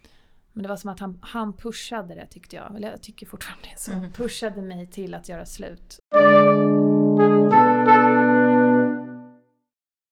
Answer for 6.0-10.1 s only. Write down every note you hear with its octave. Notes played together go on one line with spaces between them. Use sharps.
D3 G#3 D4 D5
G#4
B2 B3 D4 A4
A4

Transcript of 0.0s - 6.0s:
Men det var som att han, han pushade det tyckte jag. Eller jag tycker fortfarande det. Så mm. pushade mig till att göra slut.